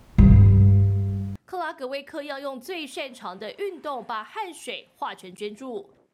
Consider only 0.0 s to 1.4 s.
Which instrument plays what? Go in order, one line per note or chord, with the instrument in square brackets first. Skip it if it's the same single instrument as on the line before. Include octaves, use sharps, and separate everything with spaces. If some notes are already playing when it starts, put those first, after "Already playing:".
[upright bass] G2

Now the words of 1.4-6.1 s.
克拉格威克要用最擅长的运动把汗水化成捐助。